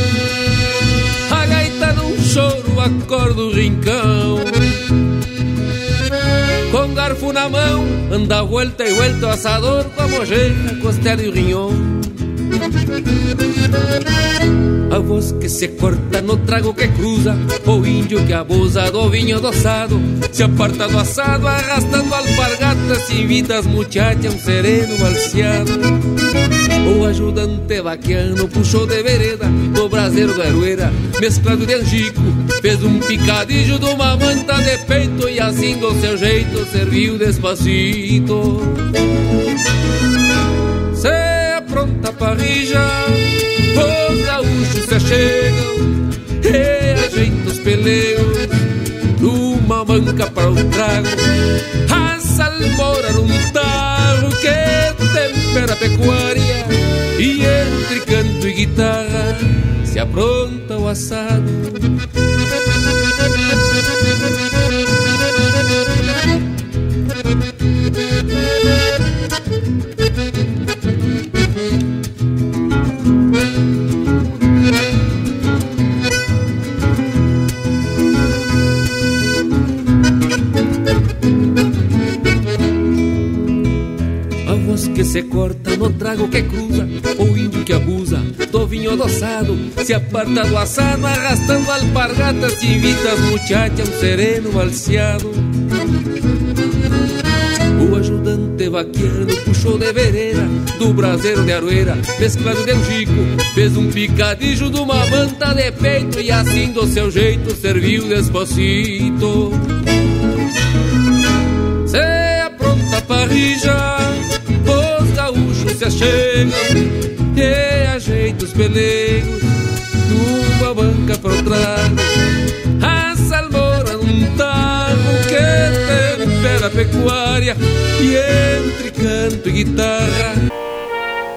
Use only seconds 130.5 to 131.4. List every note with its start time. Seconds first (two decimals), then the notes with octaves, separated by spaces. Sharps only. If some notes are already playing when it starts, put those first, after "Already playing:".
Already playing: A#2 G3 A#3 D4
130.85 C#3 F3 A#3 C#4 A#4